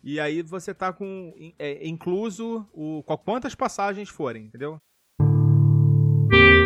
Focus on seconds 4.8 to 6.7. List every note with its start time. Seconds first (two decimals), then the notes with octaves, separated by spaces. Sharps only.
5.20 A2 D3
6.32 E2 A#3 C4 G4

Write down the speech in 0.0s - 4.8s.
E aí você tá com é, incluso o quantas passagens forem, entendeu?